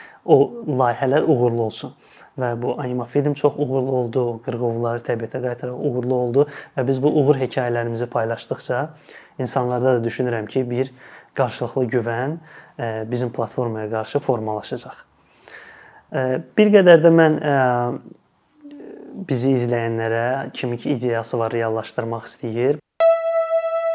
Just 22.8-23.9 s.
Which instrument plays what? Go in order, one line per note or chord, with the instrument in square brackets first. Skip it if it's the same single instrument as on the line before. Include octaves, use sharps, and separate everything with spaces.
[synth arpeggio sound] E5